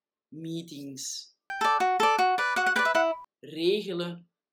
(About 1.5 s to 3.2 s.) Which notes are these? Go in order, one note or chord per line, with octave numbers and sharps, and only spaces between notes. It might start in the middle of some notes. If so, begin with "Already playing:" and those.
Already playing: G5
A4 D5
F#4
A4 D5
F#4
B4 D5
F#4 F#5
F#5
B4 D5 G5
E5
E4 F#5